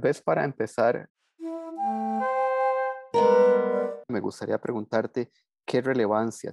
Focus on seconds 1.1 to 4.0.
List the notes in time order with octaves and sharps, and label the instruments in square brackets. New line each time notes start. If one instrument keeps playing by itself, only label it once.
[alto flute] E4
[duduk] A3 [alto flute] G5
[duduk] C5
[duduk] G3 [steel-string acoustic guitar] G#3 B3 A#4 [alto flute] B4
[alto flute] D5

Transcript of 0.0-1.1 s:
vez para empezar,